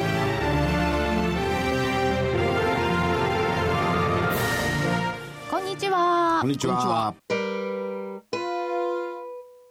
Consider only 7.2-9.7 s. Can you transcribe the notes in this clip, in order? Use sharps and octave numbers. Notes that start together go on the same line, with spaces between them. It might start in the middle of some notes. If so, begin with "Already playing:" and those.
G3 A#4 B4
F4 B4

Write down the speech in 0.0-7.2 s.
こんにちは。こんにちは。